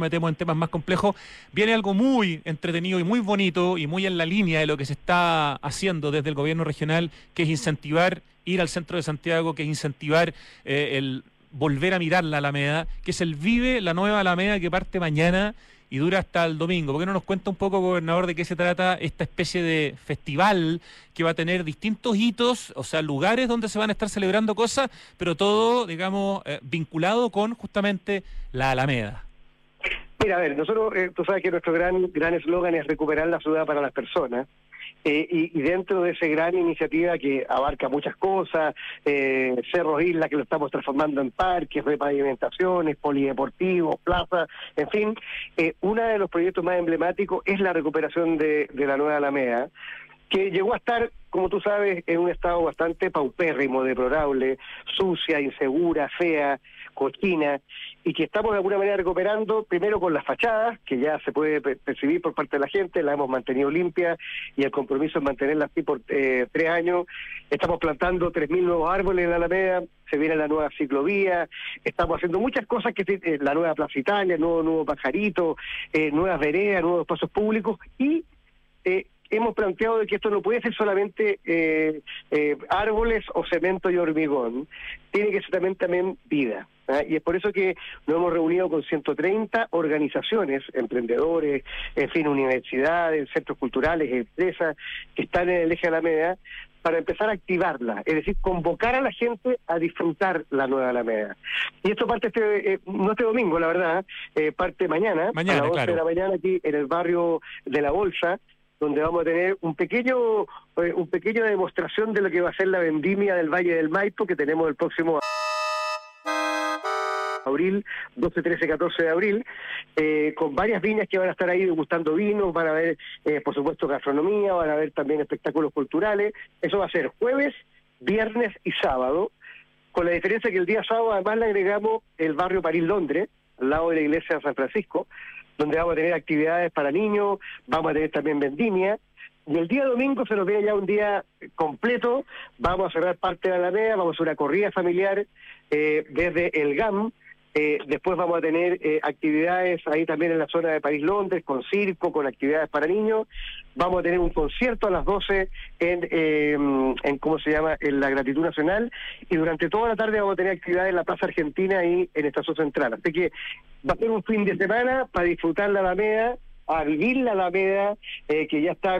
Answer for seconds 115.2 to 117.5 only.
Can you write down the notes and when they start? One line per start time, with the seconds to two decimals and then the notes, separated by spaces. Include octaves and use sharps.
115.21 D#5 A5 B5 E6
116.26 D#4 C5 E5 G#5 D#6
116.84 G4 A4 D#5 F#5 B5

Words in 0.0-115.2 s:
metemos en temas más complejos, viene algo muy entretenido y muy bonito y muy en la línea de lo que se está haciendo desde el gobierno regional, que es incentivar ir al centro de Santiago, que es incentivar eh, el volver a mirar la Alameda, que es el Vive, la nueva Alameda que parte mañana y dura hasta el domingo. ¿Por qué no nos cuenta un poco, gobernador, de qué se trata esta especie de festival que va a tener distintos hitos, o sea, lugares donde se van a estar celebrando cosas, pero todo, digamos, eh, vinculado con justamente la Alameda? Mira, a ver, nosotros, eh, tú sabes que nuestro gran gran eslogan es recuperar la ciudad para las personas. Eh, y, dentro de esa gran iniciativa que abarca muchas cosas, eh, Cerros Isla que lo estamos transformando en parques, repavimentaciones, polideportivos, plazas, en fin, eh, uno de los proyectos más emblemáticos es la recuperación de, de la Nueva Alameda, que llegó a estar, como tú sabes, en un estado bastante paupérrimo, deplorable, sucia, insegura, fea, cochina, y que estamos de alguna manera recuperando, primero con las fachadas, que ya se puede percibir por parte de la gente, la hemos mantenido limpia y el compromiso es mantenerla así por eh, tres años. Estamos plantando 3.000 nuevos árboles en la Alameda, se viene la nueva ciclovía, estamos haciendo muchas cosas que eh, la nueva Plaza Italia, nuevo, nuevo pajarito, eh, nuevas veredas, nuevos espacios públicos y eh, hemos planteado de que esto no puede ser solamente eh, árboles o cemento y hormigón, tiene que ser también, también vida. ¿Ah? Y es por eso que nos hemos reunido con 130 organizaciones, emprendedores, en fin, universidades, centros culturales, empresas que están en el eje de Alameda, para empezar a activarla, es decir, convocar a la gente a disfrutar la nueva Alameda. Y esto parte este, eh, no este domingo, la verdad, parte mañana, mañana a las 11 de la mañana aquí en el barrio de La Bolsa, donde vamos a tener un pequeño eh, un pequeño demostración de lo que va a ser la vendimia del Valle del Maipo que tenemos el próximo